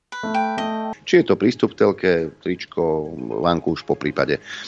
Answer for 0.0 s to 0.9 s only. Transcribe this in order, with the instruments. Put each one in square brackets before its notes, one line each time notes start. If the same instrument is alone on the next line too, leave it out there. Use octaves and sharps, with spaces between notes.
[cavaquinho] B4
[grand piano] A3
[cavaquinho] G5
[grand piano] A3 [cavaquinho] D#5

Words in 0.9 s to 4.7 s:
Či je to prístup telke, tričko, vankúš, po prípade,